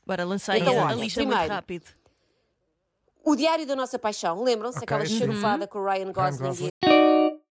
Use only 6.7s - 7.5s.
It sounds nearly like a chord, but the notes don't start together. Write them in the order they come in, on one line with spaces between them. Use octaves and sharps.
F#4 D#4 D5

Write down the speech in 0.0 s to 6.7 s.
Bora lançar Então, a lista muito primeiro, rápido. O Diário da Nossa Paixão, lembram-se? Ok, Aquela xerofada com o Ryan Gosling, Gosling.